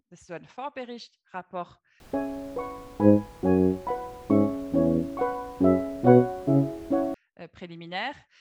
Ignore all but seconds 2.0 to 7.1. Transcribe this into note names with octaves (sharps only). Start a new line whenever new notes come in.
C#4 G#4 C#5 E5 G#5
B4 F#5 C#6
G#2 B4 G#5 B5
F#2 F#4 C#5 G#5
B4 F#5 B5
G#2 C#4 G#4 E5 C#6
E2 C#4 E4 C#5
B4 F#5 C#6
F#2 C#4 G#4 E5
B2 F#4 C#5 F#5 B5
C#3 E4 G#4 E5
C#4 E4 C#5 F#5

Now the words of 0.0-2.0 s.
Das ist ein Vorbericht, Rapport